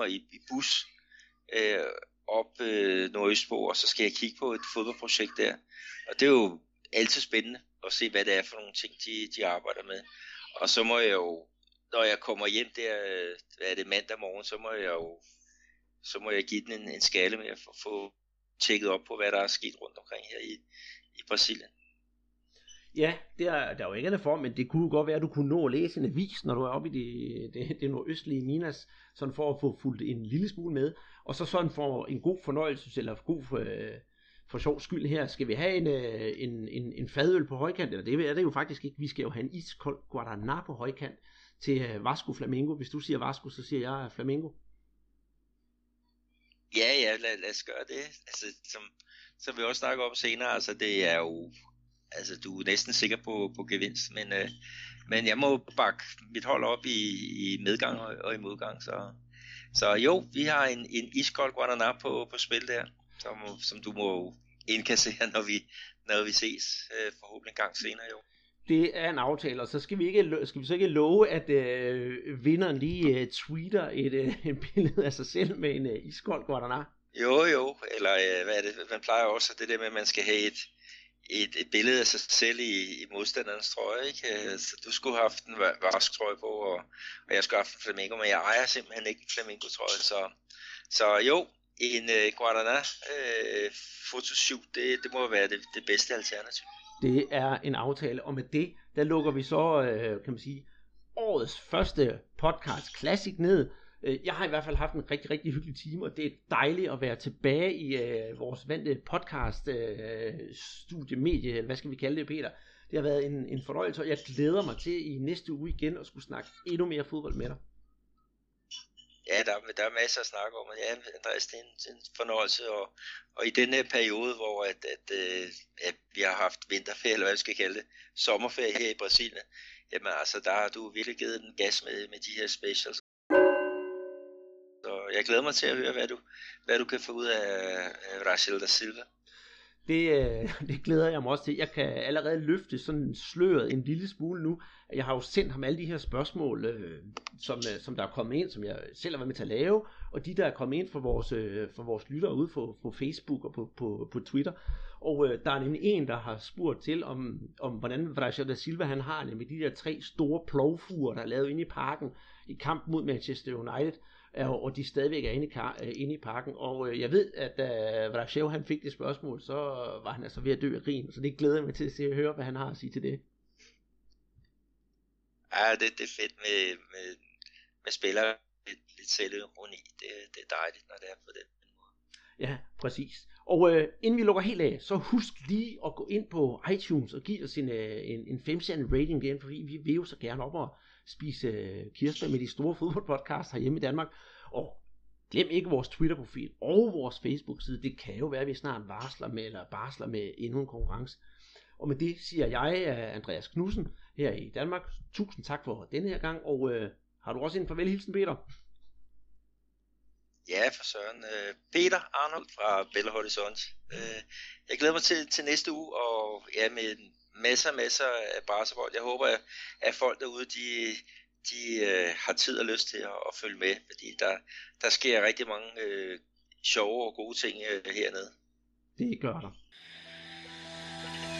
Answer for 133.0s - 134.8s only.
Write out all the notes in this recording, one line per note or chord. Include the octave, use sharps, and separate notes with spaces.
D4 F#4 C#5 D5 B5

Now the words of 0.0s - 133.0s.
i, i bus øh, op øh, nordøstpå, og så skal jeg kigge på et fodboldprojekt der. Og det er jo altid spændende at se, hvad det er for nogle ting, de, de arbejder med. Og så må jeg jo, når jeg kommer hjem der, hvad er det mandag morgen, så må jeg jo, så må jeg give den en, en skalle med at få, få tjekket op på, hvad der er sket rundt omkring her i, i Brasilien. Ja, det er, der er jo ikke andet for, men det kunne godt være, at du kunne nå at læse en avis, når du er oppe i det, det, det nordøstlige Minas, sådan for at få fulgt en lille smule med, og så sådan for en god fornøjelse, eller god for, for sjov skyld her, skal vi have en, øh, en, en, en fadøl på højkant, eller det er det jo faktisk ikke, vi skal jo have en iskold Guaraná på højkant til øh, Vasco Flamingo. Hvis du siger Vasco, så siger jeg øh, Flamingo. Ja, ja, lad, lad os gøre det. Altså, som, som vi også snakker om senere, altså det er jo altså du er næsten sikker på, på gevinst, men, øh, men jeg må bakke mit hold op i, i medgang og, og i modgang, så, så jo, vi har en, en iskold Guaraná på, på spil der, som, som du må indkassere, når vi, når vi ses øh, forhåbentlig en gang senere jo. Det er en aftale, og så skal vi, ikke, skal vi så ikke love, at øh, vinderen lige øh, tweeter et, øh, et billede af sig selv med en øh, iskold Guaraná? Jo, jo, eller øh, hvad er det, man plejer også, det der med, at man skal have et, et, et billede af sig selv i, i modstanderens trøje. Ikke? Øh, så du skulle have haft en varsk trøje på, og, og jeg skulle have haft en flamingo, men jeg ejer simpelthen ikke en flamingo trøje. Så, så jo, en øh, Guadana øh, fotoshoot, det, det må være det, det bedste alternativ. Det er en aftale, og med det, der lukker vi så, øh, kan man sige, årets første podcast Classic ned. Øh, jeg har i hvert fald haft en rigtig, rigtig hyggelig time, og det er dejligt at være tilbage i øh, vores vante podcast øh, studiemedie, eller hvad skal vi kalde det, Peter. Det har været en, en fornøjelse, og jeg glæder mig til i næste uge igen at skulle snakke endnu mere fodbold med dig. Ja, der, der er masser at snakke om, ja, Andreas, det er en, en fornøjelse, og, og i den her periode, hvor at, at, at, at vi har haft vinterferie, eller hvad vi skal kalde det, sommerferie her i Brasilien, jamen altså, der har du virkelig givet den gas med, med de her specials,